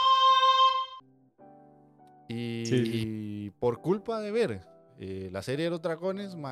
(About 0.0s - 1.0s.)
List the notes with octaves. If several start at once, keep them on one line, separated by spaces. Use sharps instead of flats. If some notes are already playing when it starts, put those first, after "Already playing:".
Already playing: C5